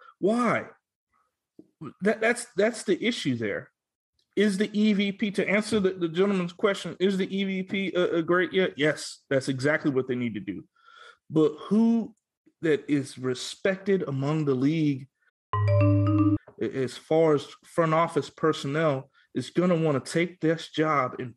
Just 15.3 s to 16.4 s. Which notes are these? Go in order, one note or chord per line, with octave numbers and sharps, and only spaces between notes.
G#2
D5
D4
D#4
D4